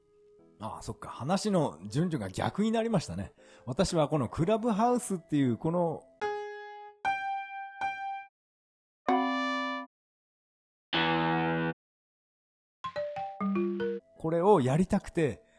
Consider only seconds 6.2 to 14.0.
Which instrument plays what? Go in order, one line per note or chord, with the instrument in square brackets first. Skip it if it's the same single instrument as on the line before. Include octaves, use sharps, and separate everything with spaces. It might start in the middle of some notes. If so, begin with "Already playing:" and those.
[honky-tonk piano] G#4
G5
G5
[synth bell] C4 F5 B5 [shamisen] F#4 [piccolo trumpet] D5
[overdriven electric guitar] E2 E3
[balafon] C6
D5
G5
G3
F4
A#4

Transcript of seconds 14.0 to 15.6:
これをやりたくて、